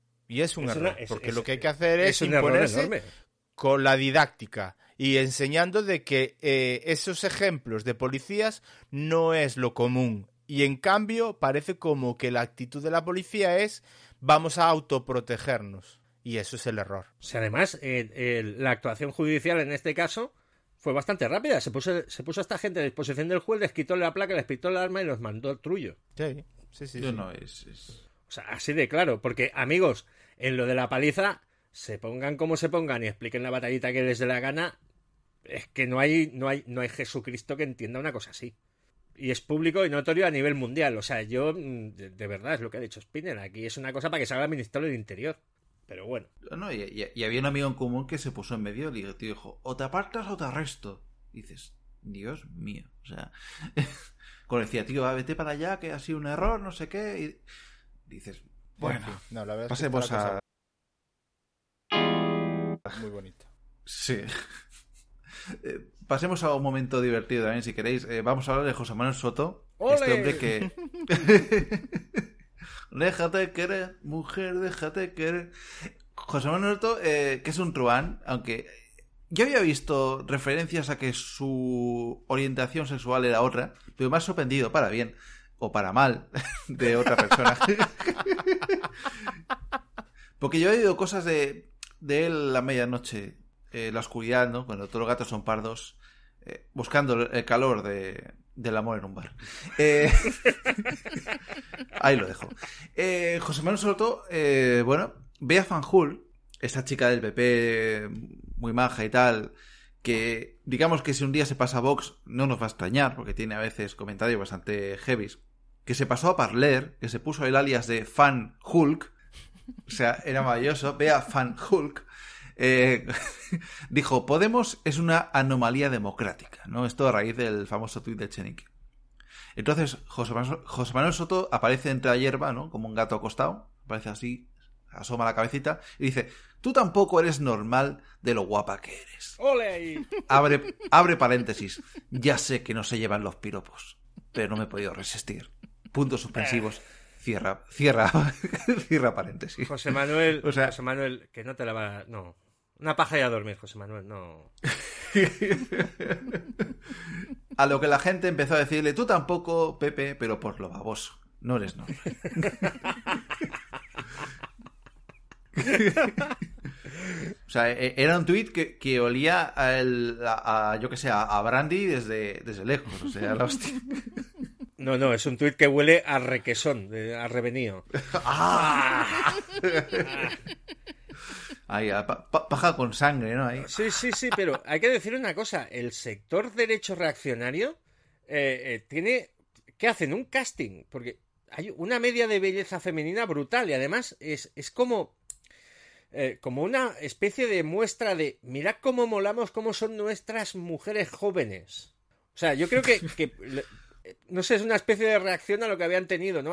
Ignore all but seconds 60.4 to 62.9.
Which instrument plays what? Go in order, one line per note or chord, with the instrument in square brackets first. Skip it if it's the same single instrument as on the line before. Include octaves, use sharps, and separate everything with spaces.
[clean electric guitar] E2 G3 G#3 F4 G#4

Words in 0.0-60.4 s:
Y es un Es una- error. es- porque es- lo que hay que hacer es, imponerse con la didáctica y enseñando de que eh, esos ejemplos de policías no es lo común. Y en cambio parece como que la actitud de la policía es vamos a autoprotegernos. Y eso es el error. O sea, además, eh, la actuación judicial en este caso fue bastante rápida. Se puso, se puso a esta gente a disposición del juez, les quitó la placa, les pitó el arma y los mandó al trullo. Sí, sí, sí. Yo sí. no, es, es- O sea, así de claro. Porque, amigos, en lo de la paliza, se pongan como se pongan y expliquen la batallita que les dé la gana, es que no hay, no hay, no hay Jesucristo que entienda una cosa así. Y es público y notorio a nivel mundial. O sea, yo, mm, de, de verdad, es lo que ha dicho Spinner. Aquí es una cosa para que salga el Ministerio del Interior. Pero bueno. No, y, y- y había un amigo en común que se puso en medio y dijo, o te apartas o te arresto. Y dices, Dios mío. O sea, cuando decía, tío, va, vete para allá, que ha sido un error, no sé qué. Y dices, bueno, no, la verdad pasemos es que a...